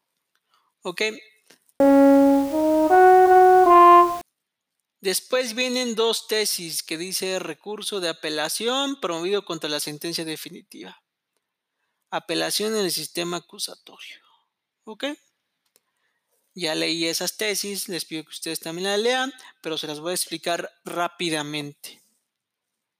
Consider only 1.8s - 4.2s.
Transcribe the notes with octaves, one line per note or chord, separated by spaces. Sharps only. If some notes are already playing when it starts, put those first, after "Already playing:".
Already playing: C#4
D#4
F#4
F#4
F4